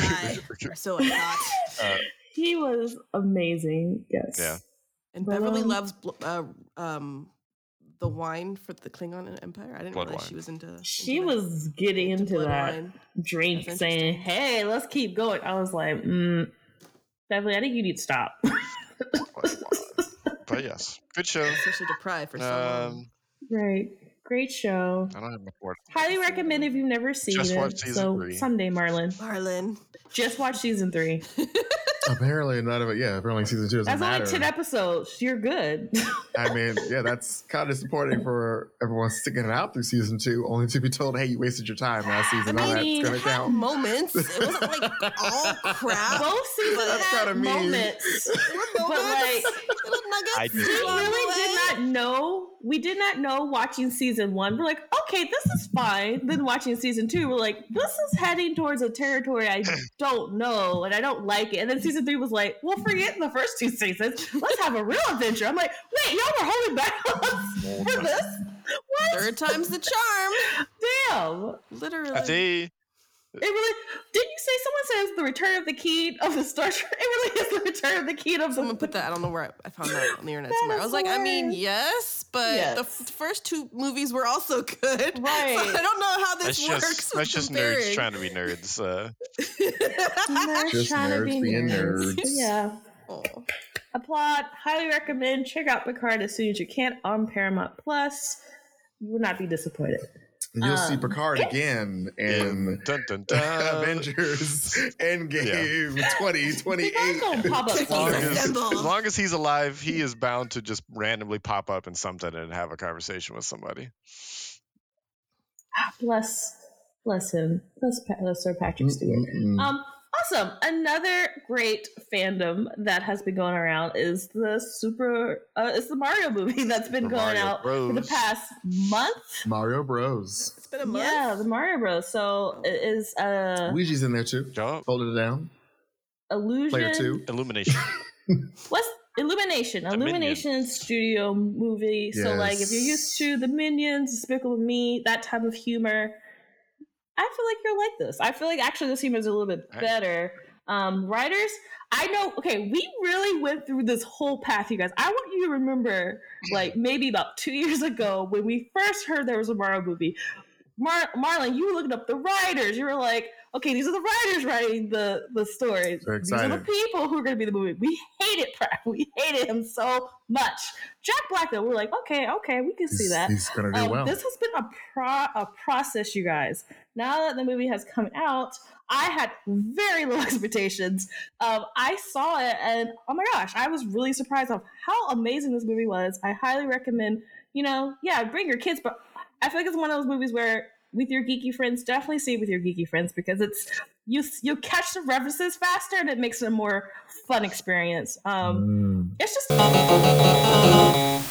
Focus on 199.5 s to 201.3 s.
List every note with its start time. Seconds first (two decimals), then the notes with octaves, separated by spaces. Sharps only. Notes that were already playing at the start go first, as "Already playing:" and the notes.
Already playing: D2
199.59 C#3 G#3
199.74 C#3 F#3
199.89 D2 F3
200.04 D2 F#3
200.19 C#3 F#3
200.34 C#3
200.44 A3
200.49 D2 G#3
200.63 F2 F#3
200.72 G#3
200.79 C#3
200.94 C#3